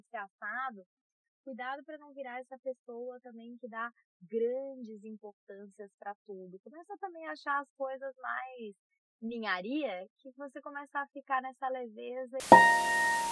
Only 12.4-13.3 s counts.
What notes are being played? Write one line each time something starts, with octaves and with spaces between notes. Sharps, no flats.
A#5